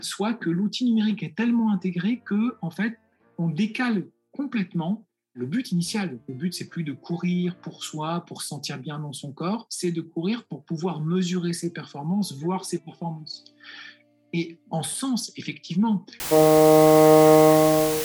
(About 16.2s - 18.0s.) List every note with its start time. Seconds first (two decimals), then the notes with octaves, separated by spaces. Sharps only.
16.32 D#3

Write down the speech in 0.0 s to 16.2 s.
de soi que l'outil numérique est tellement intégré que, en fait, on décale complètement le but initial, le but, c'est plus de courir pour soi, pour se sentir bien dans son corps, c'est de courir pour pouvoir mesurer ses performances, voir ses performances. Et en sens, effectivement,